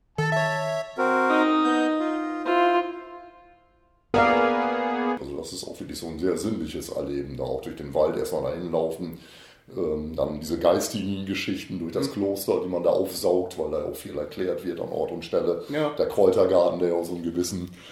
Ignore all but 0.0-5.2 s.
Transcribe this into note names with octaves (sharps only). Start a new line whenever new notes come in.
D#3 A4 A5
C#5 E5
C4 F#4 A#4
D#4 D#5
B3 G6
F4
E4 F4 C5
A#3 B3 G#4 A#4 D5 F5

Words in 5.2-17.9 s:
Also das ist auch wirklich so ein sehr sinnliches Erleben, da auch durch den Wald erstmal dahin laufen. Ähm, dann diese geistigen Geschichten durch Mhm. das Kloster, die man da aufsaugt, weil da auch viel erklärt wird an Ort und Stelle. Ja. Der Kräutergarten, der auch so einen gewissen